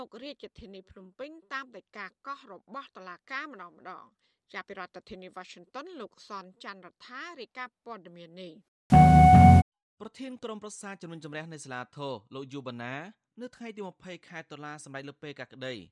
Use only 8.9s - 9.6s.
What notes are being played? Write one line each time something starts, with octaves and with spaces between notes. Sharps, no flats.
D#2 D#3 F#3 B3 F#5
F2 C3 F3 A#3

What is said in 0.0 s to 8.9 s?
មករាជធានីភ្នំពេញតាមដីកាកោះរបស់តុលាការម្ដងម្ដង ចាប់ពីរដ្ឋធានី Washington លោកសនច័ន្ទរដ្ឋារាយការណ៍ព័ត៌មាននេះ